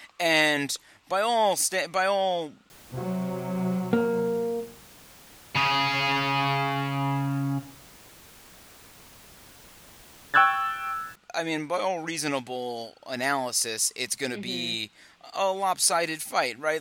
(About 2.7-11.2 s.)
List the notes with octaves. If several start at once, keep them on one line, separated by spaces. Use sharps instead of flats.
C3 F#3
A#3
C#3 G#4
G5 C#6 E6 F#6 G#6 A6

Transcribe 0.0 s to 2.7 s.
and by all sta- by all